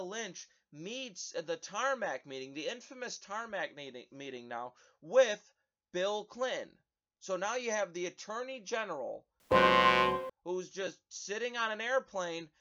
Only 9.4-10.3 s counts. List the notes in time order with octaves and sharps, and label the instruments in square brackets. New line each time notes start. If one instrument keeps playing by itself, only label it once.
[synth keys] C#2 F#3 F#4 [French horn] B2 [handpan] C5 [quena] C6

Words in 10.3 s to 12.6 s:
who's just sitting on an airplane